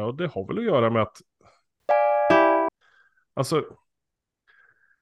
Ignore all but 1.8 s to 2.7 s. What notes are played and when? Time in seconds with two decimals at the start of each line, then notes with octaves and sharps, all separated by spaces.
1.89 D5 F5 G#5
2.30 E4 G4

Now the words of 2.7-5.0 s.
alltså,